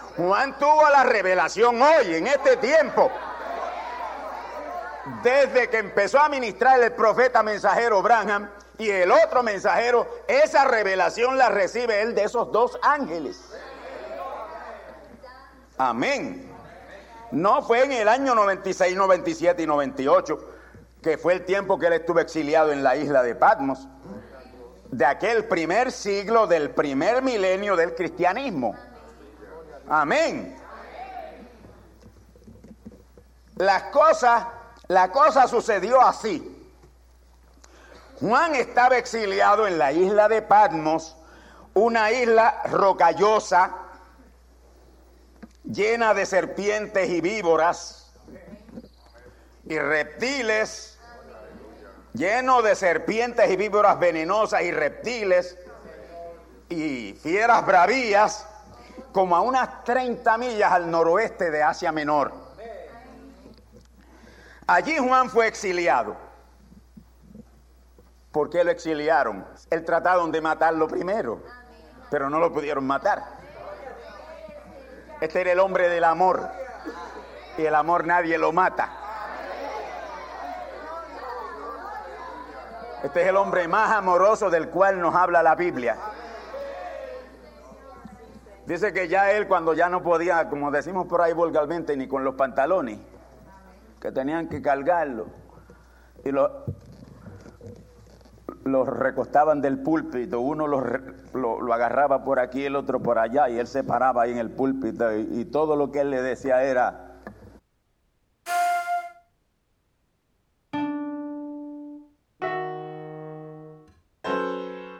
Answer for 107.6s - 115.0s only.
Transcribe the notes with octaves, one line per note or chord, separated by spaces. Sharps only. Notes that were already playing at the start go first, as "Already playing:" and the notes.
F5
D4
D#3 F#4 E5
F#3 C#4 A4 B4 C5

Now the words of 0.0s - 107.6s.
Juan tuvo la revelación hoy, en este tiempo. Desde que empezó a ministrar el profeta mensajero Branham y el otro mensajero, esa revelación la recibe él de esos dos ángeles. Amén. No fue en el año 96, 97 y 98, que fue el tiempo que él estuvo exiliado en la isla de Patmos, de aquel primer siglo del primer milenio del cristianismo. Amén. Las cosas, la cosa sucedió así. Juan estaba exiliado en la isla de Patmos, una isla rocallosa, llena de serpientes y víboras y reptiles, lleno de serpientes y víboras venenosas y reptiles y fieras bravías, como a unas 30 millas al noroeste de Asia Menor. Allí Juan fue exiliado. ¿Por qué lo exiliaron? Él trataron de matarlo primero, pero no lo pudieron matar. Este era el hombre del amor. Y el amor nadie lo mata. Este es el hombre más amoroso del cual nos habla la Biblia. Dice que ya él cuando ya no podía, como decimos por ahí vulgarmente, ni con los pantalones, que tenían que cargarlo. Y lo, los recostaban del púlpito, uno lo, lo, agarraba por aquí, el otro por allá, y él se paraba ahí en el púlpito, y, todo lo que él le decía era,